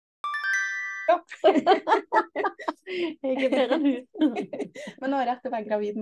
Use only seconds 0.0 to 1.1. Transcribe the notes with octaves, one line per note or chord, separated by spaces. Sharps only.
D6
A6
G6
B6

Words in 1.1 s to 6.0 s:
up! jeg er bedre enn hun. men året etter var jeg gravid